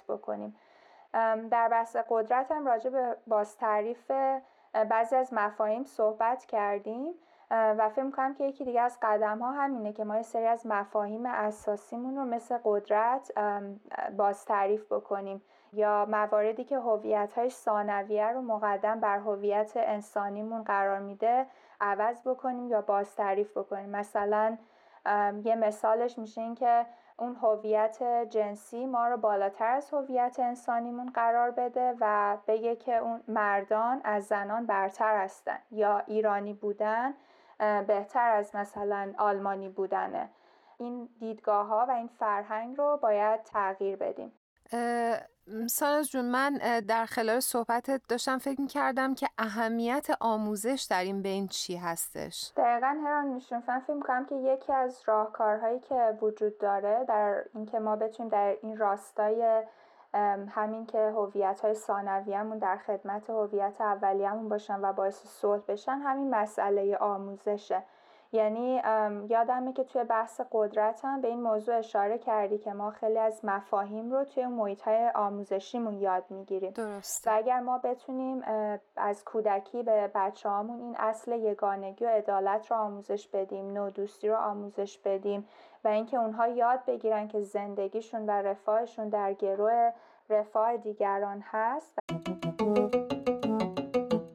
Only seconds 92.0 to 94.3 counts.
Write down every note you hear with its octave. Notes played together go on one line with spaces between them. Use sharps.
E3 E4
F#3 E4
E3 E4
G#3 A3
B3
B3
C#3
B3
C#3 A3
F#3
C#3
B3
E3 A3